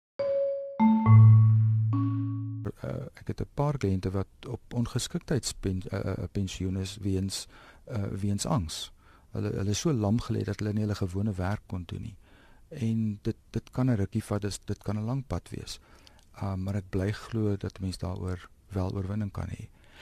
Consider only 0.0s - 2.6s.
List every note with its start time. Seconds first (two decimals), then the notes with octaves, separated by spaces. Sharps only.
0.19 C#5
0.80 A3
1.06 A2
1.93 C#4